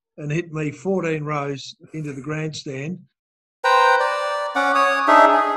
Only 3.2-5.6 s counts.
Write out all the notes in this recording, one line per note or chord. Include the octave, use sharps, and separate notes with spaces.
B4 C5 G5 A#5
D5
C#4 F#5 D6
C#5 D#6
D4 D#4 G#4 E5
G#4